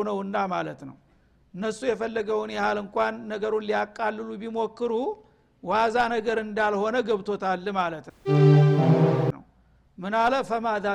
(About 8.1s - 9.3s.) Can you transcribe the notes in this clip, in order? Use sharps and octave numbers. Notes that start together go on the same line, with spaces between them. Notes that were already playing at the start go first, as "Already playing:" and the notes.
D3 G4
C3 D#3 E3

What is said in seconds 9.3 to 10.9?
ነው። ምን አለ? ፈማዛ